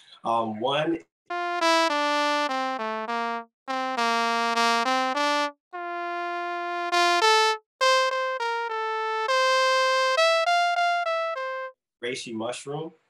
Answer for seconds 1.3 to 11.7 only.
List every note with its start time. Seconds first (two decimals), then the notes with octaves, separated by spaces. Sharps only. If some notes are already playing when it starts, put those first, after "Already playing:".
Already playing: F4
1.61 E4
1.89 D4
2.49 C4
2.79 A3
3.08 A#3
3.68 C4
3.97 A#3
4.56 A#3
4.85 C4
5.15 D4
5.74 F4
6.92 F4
7.22 A4
7.81 C5
8.11 C5
8.40 A#4
8.70 A4
9.29 C5
10.17 E5
10.46 F5
10.76 F5
11.06 E5
11.36 C5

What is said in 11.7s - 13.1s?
reishi mushroom